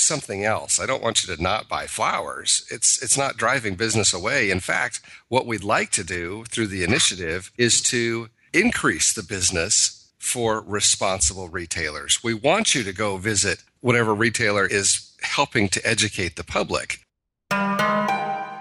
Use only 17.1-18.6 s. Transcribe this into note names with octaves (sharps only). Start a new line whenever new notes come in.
G3
G#3
G5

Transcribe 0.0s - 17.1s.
something else. I don't want you to not buy flowers. It's it's not driving business away. In fact, what we'd like to do through the initiative is to increase the business for responsible retailers. We want you to go visit whatever retailer is helping to educate the public.